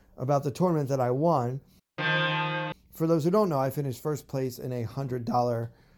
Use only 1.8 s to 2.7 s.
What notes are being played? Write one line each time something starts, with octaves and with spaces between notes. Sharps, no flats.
D#3 F3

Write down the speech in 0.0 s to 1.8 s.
about the tournament that I won.